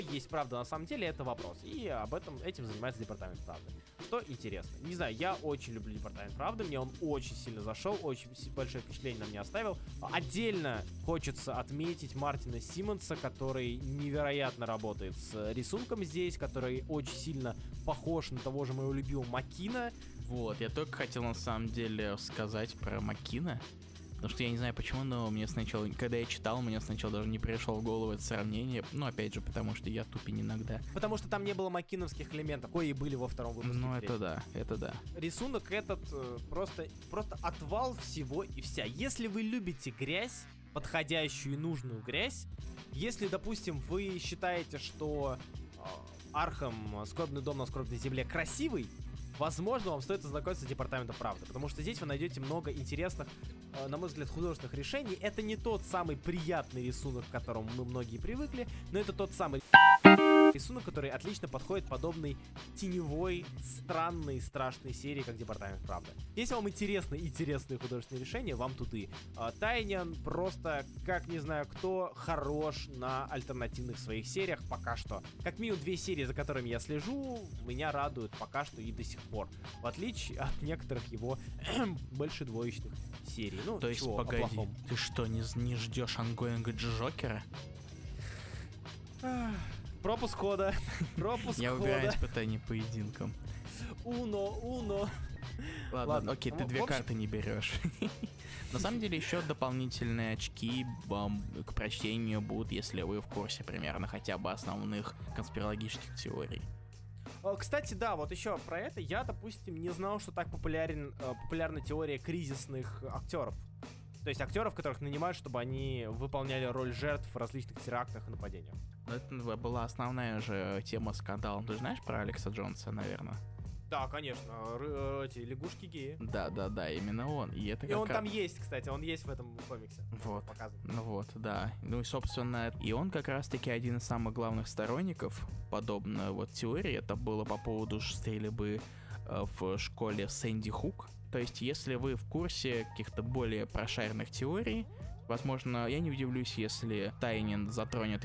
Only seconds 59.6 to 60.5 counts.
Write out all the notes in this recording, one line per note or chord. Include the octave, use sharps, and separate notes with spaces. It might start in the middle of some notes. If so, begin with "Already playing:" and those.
G5 A#5 B5
G3 D#4 G4 D#5 F5
D#4 G4